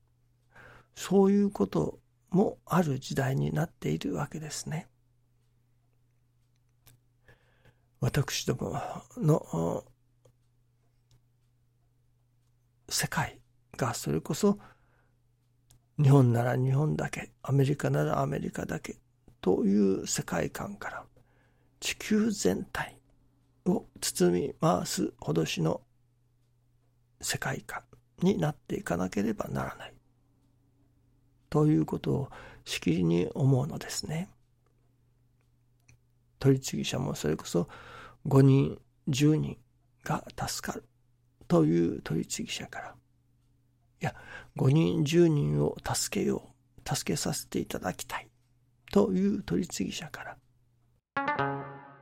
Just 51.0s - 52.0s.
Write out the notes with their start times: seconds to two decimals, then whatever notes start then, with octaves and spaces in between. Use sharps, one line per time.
51.17 C#4
51.28 D4
51.39 C#3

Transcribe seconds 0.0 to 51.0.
そういうこともある時代になっているわけですね。私どもの世界がそれこそ日本なら日本だけ、アメリカならアメリカだけという世界観から地球全体を包み回すほどしの世界観になっていかなければならない。ということをしきりに思うのですね。取次者もそれこそ 5人、10人 が助かるという取次者から、いや、5人、10人を助けよ う、助けさせていただきたいという取り次ぎ者から、